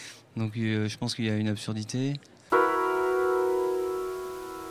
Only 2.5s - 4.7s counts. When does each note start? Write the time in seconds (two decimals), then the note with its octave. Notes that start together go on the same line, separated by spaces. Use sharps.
2.52 E4 F#4 A#4 B4